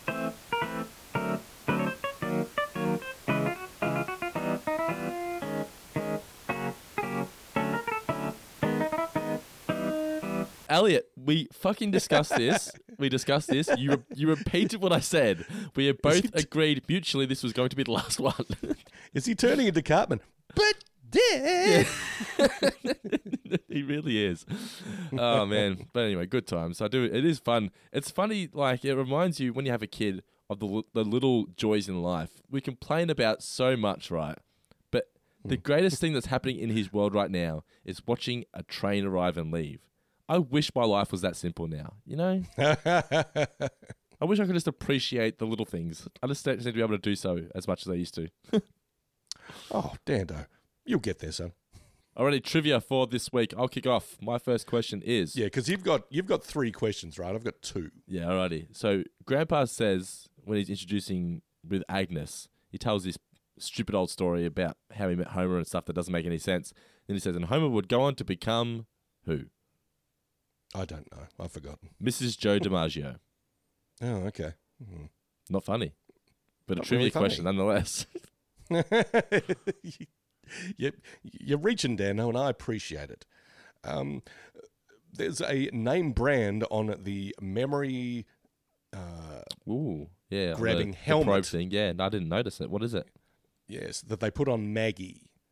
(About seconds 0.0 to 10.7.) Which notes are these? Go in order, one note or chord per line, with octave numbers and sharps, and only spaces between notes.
E3 A3 C4 C5
A#4
E3 A3 C4 B4
D3 F#3 A3 C4 A#4
D3 F#3 A3 C4 B4
C#5
C5
C#5
D#3 F#3 A#3 D5
D5
D#3 F#3 A#3 C#5
C5
C#3 E3 G#3 B4
F4
F#4
C#3 E3 G#3 F4
F4
F#4
F4
E3 G3 B3 D#4
D#4
E4
E3 G3 B3 F4
D#3 G#3 C#4
D#3 G#3 C#4
C#3 F#3 A#3 C#4 F#4
G#4
C#3 F#3 A#3 C#4 G4
D3 F#3 A3 C#4 A4
A#4
A#4
A4
D3 F#3 A3 C#4 E4
D#3 G#3 B3 D4
D#4
D#4
E4
D#3 G#3 B3 D#4
E3 G3 B3 D#4
E3 G3 B3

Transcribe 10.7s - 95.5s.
Elliot, we fucking discussed this. we discussed this. You re- you repeated what I said. We have both agreed mutually this was going to be the last one. Is he turning into Cartman? But Dad! he really is. Oh man! But anyway, good times. I do. It is fun. It's funny. Like it reminds you when you have a kid of the the little joys in life. We complain about so much, right? But the hmm. greatest thing that's happening in his world right now is watching a train arrive and leave. I wish my life was that simple now. You know. I wish I could just appreciate the little things. I just don't seem to be able to do so as much as I used to. Oh, Dando. You'll get there, son. Alrighty, trivia for this week. I'll kick off. My first question is Yeah, because you've got you've got three questions, right? I've got two. Yeah, alrighty. So Grandpa says when he's introducing with Agnes, he tells this stupid old story about how he met Homer and stuff that doesn't make any sense. Then he says, and Homer would go on to become who? I don't know. I've forgotten. Mrs. Joe DiMaggio. Oh, okay. Hmm. Not funny, but a trivia really question nonetheless. you, you're reaching, Dano, and I appreciate it. Um, there's a name brand on the memory. Ooh, yeah. Grabbing the, the helmet. thing. Yeah, no, I didn't notice it. What is it? Yes, that they put on Maggie.